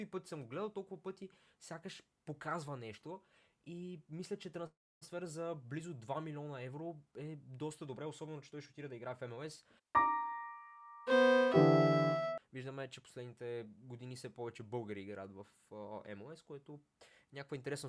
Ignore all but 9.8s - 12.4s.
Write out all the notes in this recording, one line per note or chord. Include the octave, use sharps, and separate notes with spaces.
A#5 D6 A#6
B3 C5
D3 E3 G4 E5